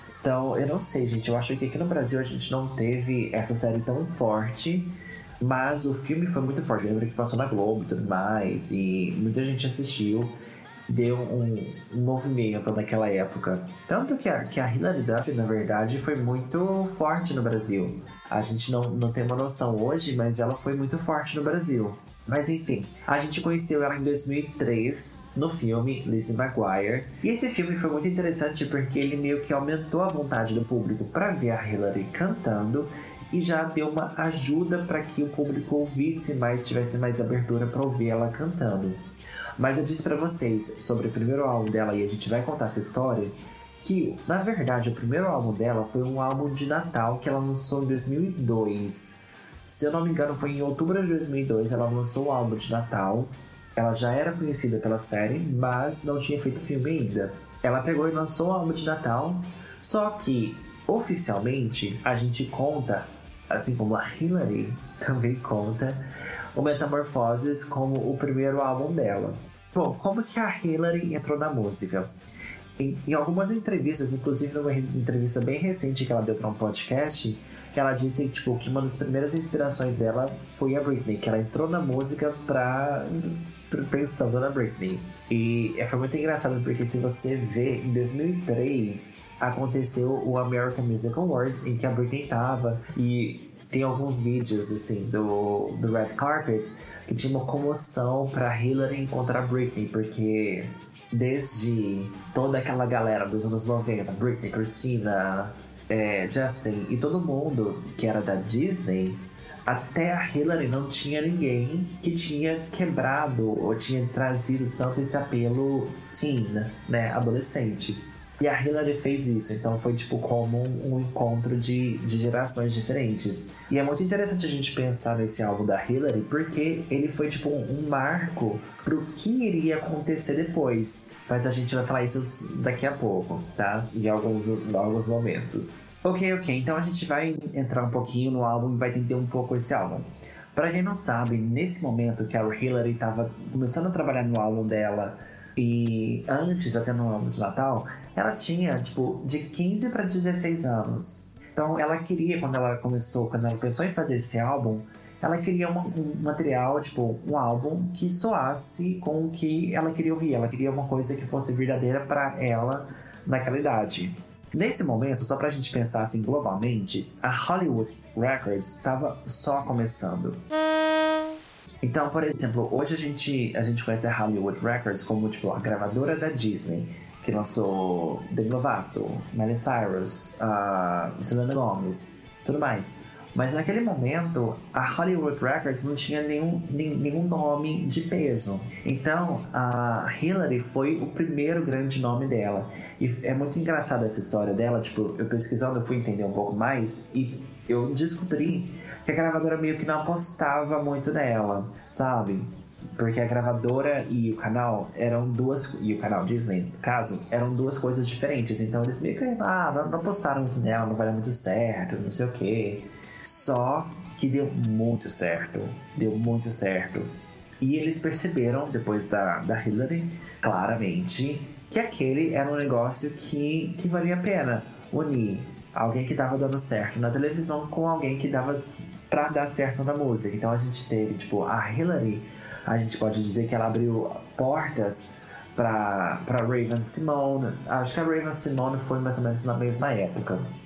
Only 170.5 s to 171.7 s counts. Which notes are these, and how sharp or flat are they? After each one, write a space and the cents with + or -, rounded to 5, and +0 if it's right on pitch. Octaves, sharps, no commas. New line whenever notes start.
D#4 +15